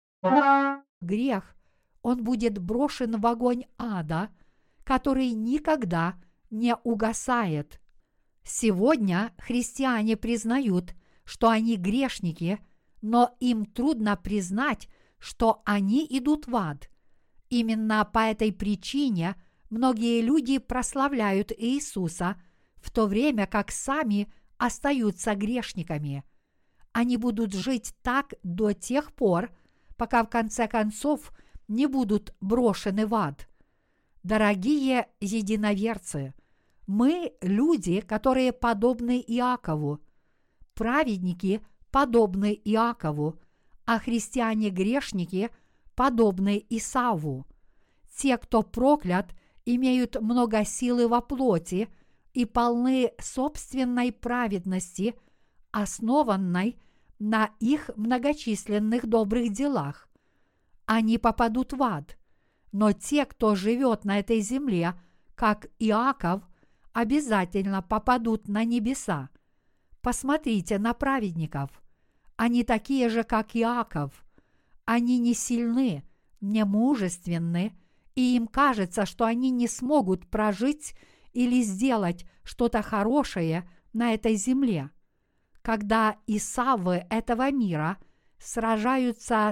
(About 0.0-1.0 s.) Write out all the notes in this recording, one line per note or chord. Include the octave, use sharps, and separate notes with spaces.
F#3
C4
D4
C#4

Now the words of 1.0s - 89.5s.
грех, он будет брошен в огонь ада, который никогда не угасает. Сегодня христиане признают, что они грешники, но им трудно признать, что они идут в ад– Именно по этой причине многие люди прославляют Иисуса, в то время как сами остаются грешниками. Они будут жить так до тех пор, пока в конце концов не будут брошены в ад. Дорогие единоверцы, мы люди, которые подобны Иакову, праведники подобны Иакову, а христиане-грешники– подобны Исаву. Те, кто проклят, имеют много силы во плоти и полны собственной праведности, основанной на их многочисленных добрых делах. Они попадут в ад, но те, кто живет на этой земле, как Иаков, обязательно попадут на небеса. Посмотрите на праведников. Они такие же, как Иаков. Они не сильны, не мужественны, и им кажется, что они не смогут прожить или сделать что-то хорошее на этой земле. Когда Исавы этого мира сражаются